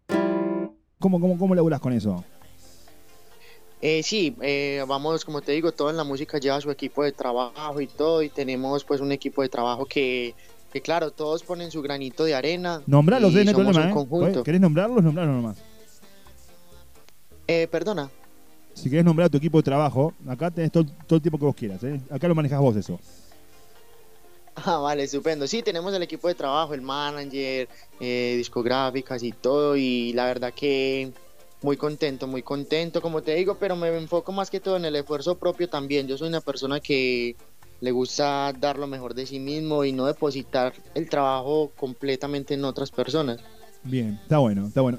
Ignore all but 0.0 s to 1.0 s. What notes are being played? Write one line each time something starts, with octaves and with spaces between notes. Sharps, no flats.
F3 G3 E4